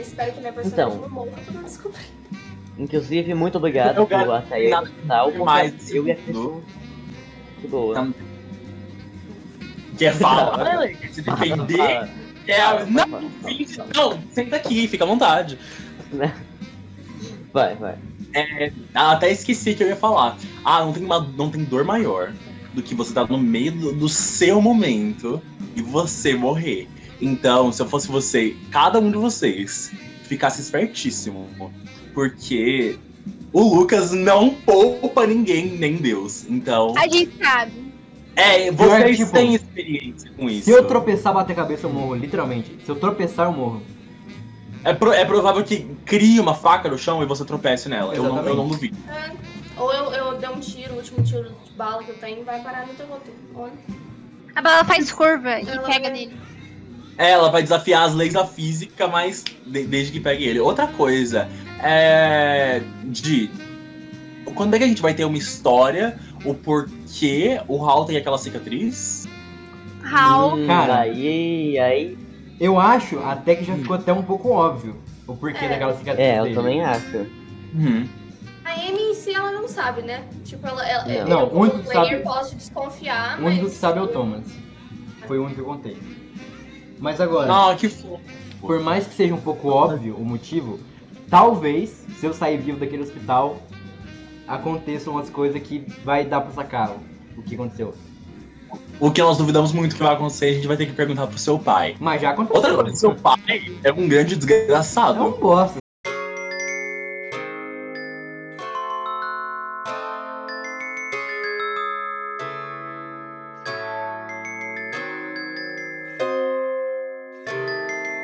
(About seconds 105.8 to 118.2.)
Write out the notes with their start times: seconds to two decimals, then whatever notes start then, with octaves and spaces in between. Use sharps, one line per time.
106.05 F#3 C#4 G#4 C#5 C7
106.37 C7
106.51 A6
106.60 C7
106.68 C#7
107.32 D#3 G#3 C4
107.95 A6
108.59 A3 C4 F#4 C#6
108.75 C6
108.90 C6
109.06 E6
109.22 F#6
109.86 A3 C4 D#4
110.49 A6
110.64 C7
110.80 C#7
110.97 C#7
111.12 G#3 C#4 G#4 C7
111.29 A6
111.44 G#6
111.60 E6
111.76 D#6
112.39 C#3 E3 A3
113.66 A2 F#3 A3 C#4 G#6
114.29 C7
114.45 C#7
114.61 C7
114.77 A6
114.92 D#3 F#3 C4 G#6
115.36 G#6
115.57 A6
115.78 C7
116.20 C4 F#4 C5 D#5
117.47 C3 D#3 A3 A6
117.68 A6
117.89 C7
118.05 C7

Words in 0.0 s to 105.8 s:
Espero que minha personagem Então. não morra pra não descobrir. Inclusive, muito obrigado Eu por nada tal, mais porque eu e a Cris do- de boa. Tá. Quer falar? Quer se defender? Quer. Não, finge- não, senta aqui, fica à vontade. Vai, vai. Ah, Até esqueci que eu ia falar. Ah, não tem, uma, não tem dor maior do que você tá no meio do, do seu momento e você morrer. Então, se eu fosse você, cada um de vocês ficasse espertíssimo. Porque o Lucas não poupa ninguém, nem Deus. Então, A gente sabe. é, é, vocês tipo, têm experiência com isso. Se eu tropeçar, bater a cabeça, eu morro, literalmente. Se eu tropeçar, eu morro. É, pro- é provável que crie uma faca no chão e você tropece nela. Eu não, eu não duvido. É. Ou eu, eu dei um tiro, o último tiro de bala que eu tenho vai parar no teu outro. Olha. A bala faz curva e Ela pega vai- nele. É, ela vai desafiar as leis da física, mas de- desde que pegue ele. Outra coisa, é. De. Quando é que a gente vai ter uma história, o porquê o Hal tem aquela cicatriz? Raul. Hum, Cara. Aí, aí. Eu acho até que já ficou até um pouco óbvio o porquê É. daquela cicatriz. É, eu dele. também acho. Uhum. A Amy em si, ela não sabe, né? Tipo, ela, ela Não. eu, Não, o como único que player, sabe- posso desconfiar, O único mas... que sabe é o Thomas. Foi o único que eu contei. Mas agora, Ah, que fofo. por mais que seja um pouco óbvio o motivo, talvez, se eu sair vivo daquele hospital, aconteçam umas coisas que vai dar pra sacar o- que aconteceu. O que nós duvidamos muito que vai acontecer, a gente vai ter que perguntar pro seu pai. Mas já aconteceu. Outra coisa, seu pai é um grande É desgraçado. um bosta.